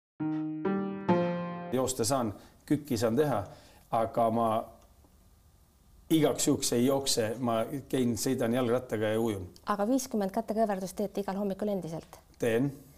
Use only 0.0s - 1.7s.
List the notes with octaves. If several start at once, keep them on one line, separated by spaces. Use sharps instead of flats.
D#3
G3
F3